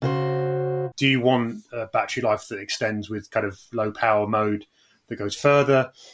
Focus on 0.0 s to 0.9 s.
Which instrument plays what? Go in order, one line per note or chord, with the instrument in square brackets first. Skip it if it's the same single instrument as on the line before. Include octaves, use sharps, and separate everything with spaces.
[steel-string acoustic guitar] C#3 F#4 C5